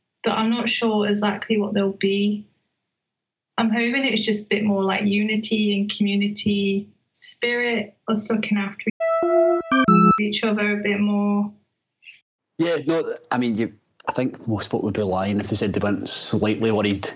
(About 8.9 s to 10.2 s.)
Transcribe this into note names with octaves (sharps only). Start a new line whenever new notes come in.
E5
F4
C4 D6 G6
F3 G#3 E6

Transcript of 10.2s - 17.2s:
each other a bit more. Yeah, no, I mean, you, I think most folk would be lying if they said they weren't slightly worried.